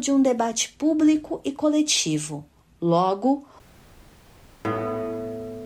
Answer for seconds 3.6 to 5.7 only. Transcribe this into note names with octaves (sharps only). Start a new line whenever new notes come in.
A2 B3